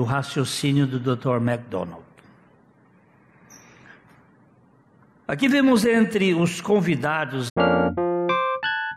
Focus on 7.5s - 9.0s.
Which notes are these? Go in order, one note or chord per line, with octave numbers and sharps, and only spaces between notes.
F2 A#3 C#4 D4 F6
F3
C5 D6
A5 F#6 G#6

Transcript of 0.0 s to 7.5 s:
raciocínio do Dr. MacDonald. Aqui vemos entre os convidados